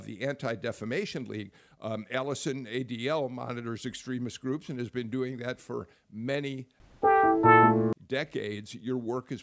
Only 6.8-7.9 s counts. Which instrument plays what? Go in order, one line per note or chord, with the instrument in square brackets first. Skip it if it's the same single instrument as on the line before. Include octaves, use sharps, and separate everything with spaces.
[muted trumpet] G4 [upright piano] A4
[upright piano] E4
[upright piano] A#2 [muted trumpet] A4
[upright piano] A3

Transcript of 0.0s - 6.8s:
the Anti Defamation League. Um, Allison ADL monitors extremist groups and has been doing that for many